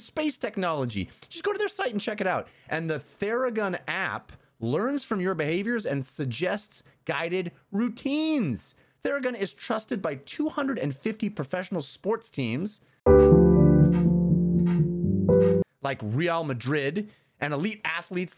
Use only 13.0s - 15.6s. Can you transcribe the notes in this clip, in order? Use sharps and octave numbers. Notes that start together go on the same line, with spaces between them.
D2 G4 B4
F3
D3
F3
F3
F3
F3
F3
G2
F3 G4 B4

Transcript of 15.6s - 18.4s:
like Real Madrid and elite athletes